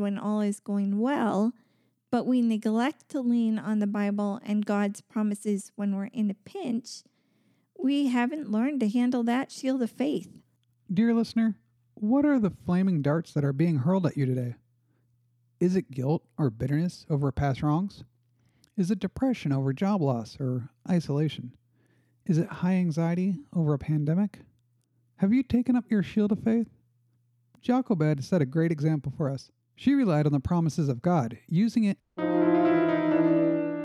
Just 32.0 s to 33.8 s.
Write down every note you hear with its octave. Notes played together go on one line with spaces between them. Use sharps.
F3 D#4
F4
E4
F4
E3 E4
D#4
E3 D4